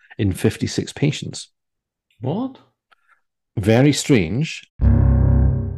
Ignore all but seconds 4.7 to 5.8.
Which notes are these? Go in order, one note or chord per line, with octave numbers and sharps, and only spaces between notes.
C2 G2 A#3